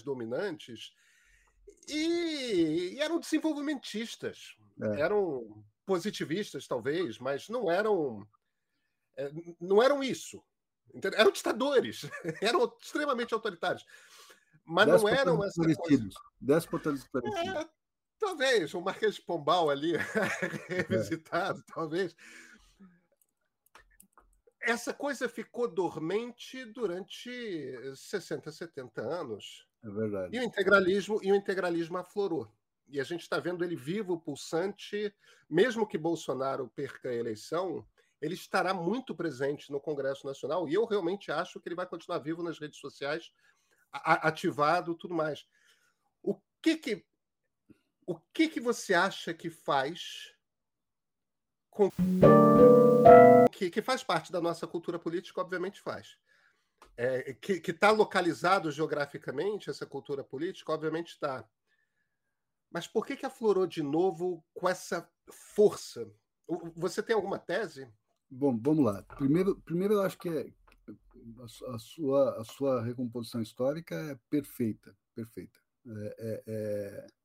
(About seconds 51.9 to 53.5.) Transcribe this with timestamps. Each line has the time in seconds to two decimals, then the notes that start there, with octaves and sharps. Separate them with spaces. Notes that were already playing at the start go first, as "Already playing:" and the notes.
51.99 F#3
52.21 D3 A3 G4 A#4 D5
52.55 A#3 C#4 B4
53.05 B2 B4 E5 F5